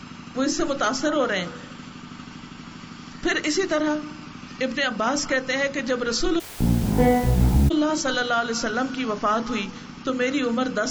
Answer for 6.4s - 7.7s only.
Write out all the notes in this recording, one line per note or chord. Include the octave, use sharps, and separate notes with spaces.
A#1
G#1
B3
B1
B1
C#2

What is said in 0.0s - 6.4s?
وہ اس سے متاثر ہو رہے ہیں۔ پھر اسی طرح ابن عباس کہتے ہیں کہ جب رسول